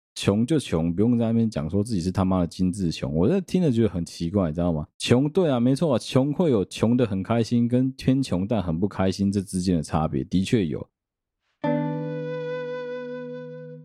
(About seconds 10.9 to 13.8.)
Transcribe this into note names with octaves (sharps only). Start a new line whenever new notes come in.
D#3 B3 D4 B4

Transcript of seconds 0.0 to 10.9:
穷就穷，不用在那边讲说自己是他妈的精致穷。我这听着觉得很奇怪，你知道吗？穷，对啊，没错啊，穷会有穷的很开心，跟天穷但很不开心这之间的差别，的确有。